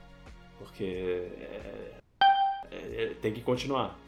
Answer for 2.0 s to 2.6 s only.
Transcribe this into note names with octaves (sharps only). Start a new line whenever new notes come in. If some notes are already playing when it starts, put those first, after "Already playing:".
G5